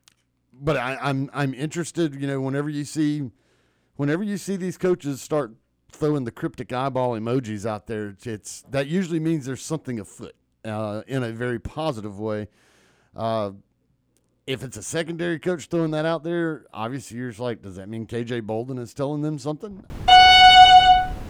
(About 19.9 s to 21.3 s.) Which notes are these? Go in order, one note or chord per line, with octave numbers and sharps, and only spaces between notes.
F#5